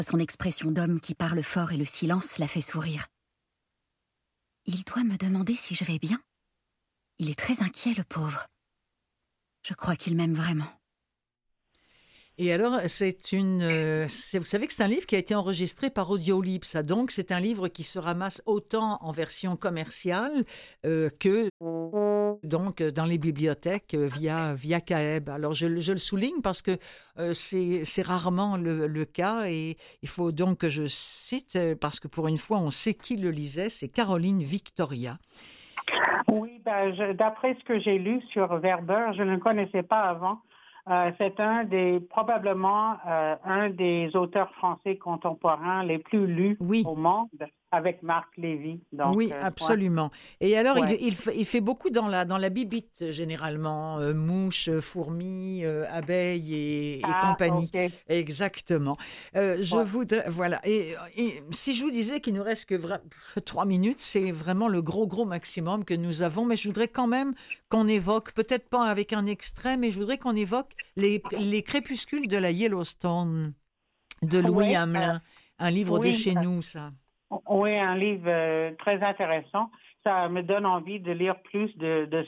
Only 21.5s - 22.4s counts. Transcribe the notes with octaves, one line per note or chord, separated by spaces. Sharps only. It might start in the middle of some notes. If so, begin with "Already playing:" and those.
E3
G#3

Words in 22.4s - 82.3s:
donc dans les bibliothèques euh, via via Caeb. Alors, je, le souligne parce que c'est rarement le, cas et il faut donc que je cite parce que pour une fois, on sait qui le lisait. C'est Caroline Victoria. Oui, ben, d'après ce que j'ai lu sur Werber, je ne le connaissais pas avant. Euh, c'est un des probablement euh, un des auteurs français contemporains les plus lus au monde avec Marc Lévy. oui, euh, absolument. Et alors, il, il, fait beaucoup dans la, dans la bibite, généralement, euh, mouches, fourmis, euh, abeilles et, ah, compagnie. Exactement. je voudrais, voilà. Et, si je vous disais qu'il nous reste que trois minutes, c'est vraiment le gros, gros maximum que nous avons. Mais je voudrais quand même qu'on évoque, peut-être pas avec un extrait, mais je voudrais qu'on évoque les, les crépuscules de la Yellowstone de ah Louis Hamelin. Un livre de chez nous, ça. Oui, un livre euh, très intéressant. Ça me donne envie de lire plus de,